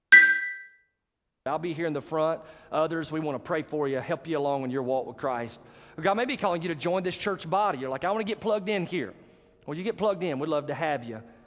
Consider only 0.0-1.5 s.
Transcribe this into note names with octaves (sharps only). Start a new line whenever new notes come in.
G6 B6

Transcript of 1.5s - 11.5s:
I'll be here in the front. Others, we want to pray for you, help you along in your walk with Christ. God may be calling you to join this church body. You're like, I want to get plugged in here. Well, you get plugged in. We'd love to have you